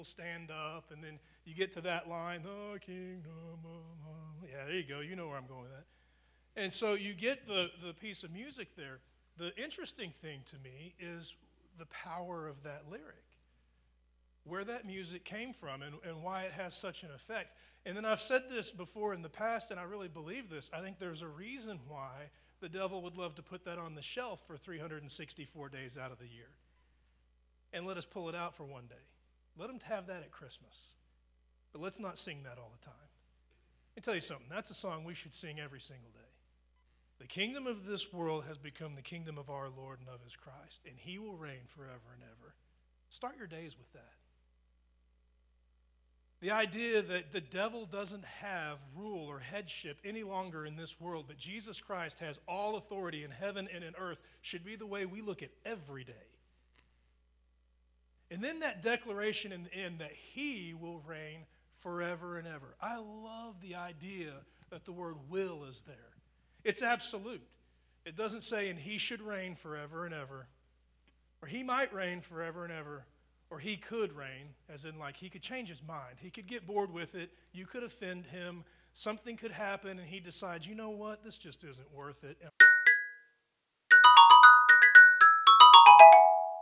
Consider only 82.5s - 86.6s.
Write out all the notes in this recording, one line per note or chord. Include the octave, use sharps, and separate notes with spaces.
F#6 A#6
G#6 B6
F#6 A#6
B5 D#6
A#5 C#6
B5 D#6
D#6 F#6
F#6 A#6
G#6 B6
F#6 A#6
E6 G#6
C#6 E6
B5 D#6
A#5 C#6
G#5 B5
E5 G#5
F#5